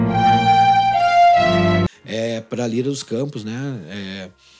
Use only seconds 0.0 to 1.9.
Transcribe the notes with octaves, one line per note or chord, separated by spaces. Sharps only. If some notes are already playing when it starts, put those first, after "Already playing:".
Already playing: A#1 A2 F3 A#3
G5
F5
G1 G2 F3 E5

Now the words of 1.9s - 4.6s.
É, para a Lira dos Campos, né? É,